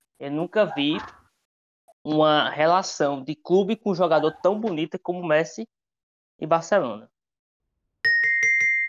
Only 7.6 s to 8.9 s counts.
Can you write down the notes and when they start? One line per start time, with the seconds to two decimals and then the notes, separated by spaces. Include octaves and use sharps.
8.05 A#6
8.24 C7
8.43 C7
8.61 C7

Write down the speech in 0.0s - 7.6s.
eu nunca vi uma relação de clube com jogador tão bonita como Messi e Barcelona.